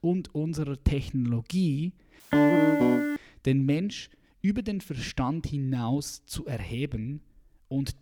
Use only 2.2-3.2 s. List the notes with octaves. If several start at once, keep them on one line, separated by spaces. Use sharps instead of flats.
D3 D4
F3
D#3
B2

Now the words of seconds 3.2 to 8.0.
den Mensch über den Verstand hinaus zu erheben und